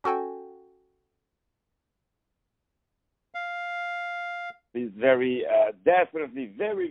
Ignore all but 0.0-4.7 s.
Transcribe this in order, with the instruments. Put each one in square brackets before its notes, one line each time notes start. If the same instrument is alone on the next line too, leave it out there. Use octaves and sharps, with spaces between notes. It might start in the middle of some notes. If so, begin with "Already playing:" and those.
[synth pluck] C#4 F#4 A4 G5 G#5
[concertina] F5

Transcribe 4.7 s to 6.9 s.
is very uh, definitely very